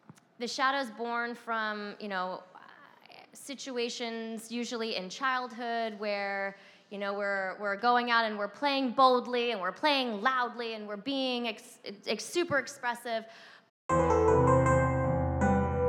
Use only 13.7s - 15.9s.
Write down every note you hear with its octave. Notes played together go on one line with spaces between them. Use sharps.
E2 C5
B4
A4
C3 B4
C5
E2 C5
E2
G3 B4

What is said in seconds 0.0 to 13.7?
the shadow's born from, you know, situations usually in childhood where you know we're, we're going out and we're playing boldly and we're playing loudly and we're being ex- ex- super expressive